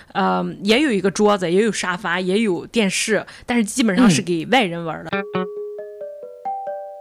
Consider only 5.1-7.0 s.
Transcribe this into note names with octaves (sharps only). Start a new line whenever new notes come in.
G3 G#4
F#3 G#4
G#4
D#5
D5
B4
G5
D5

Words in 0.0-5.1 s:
呃，也有一个桌子，也有沙发，也有电视，但是基本上是给外人玩的。